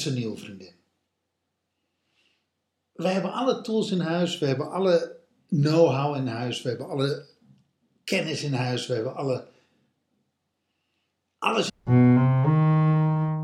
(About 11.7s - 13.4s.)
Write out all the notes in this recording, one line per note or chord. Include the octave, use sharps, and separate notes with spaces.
B2
C3
D#3